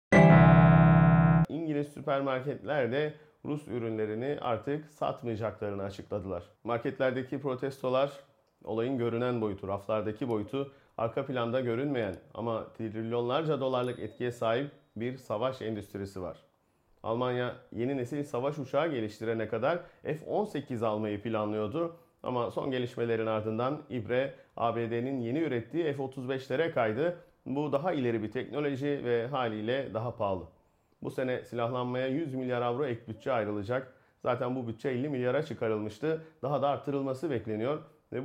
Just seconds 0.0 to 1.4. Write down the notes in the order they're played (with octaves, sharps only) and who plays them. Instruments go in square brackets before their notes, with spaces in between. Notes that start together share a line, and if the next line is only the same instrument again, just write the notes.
[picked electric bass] D3 E3 [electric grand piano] G3 C5 B6
[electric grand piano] C2